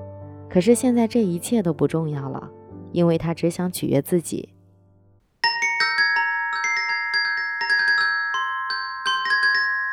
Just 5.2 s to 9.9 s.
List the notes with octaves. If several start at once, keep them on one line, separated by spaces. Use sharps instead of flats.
A#5 A#6
C#7
E6 G6 A#6
G#6
A#5
E6 G6
C7
A#6
A#5 G#6
G#6
E6 G6
A#6
A#5 A#6
G#6
G6
G#6
E6 G6
C6
G6
C6 G6
A#6
G#6
G6 G#6
A#6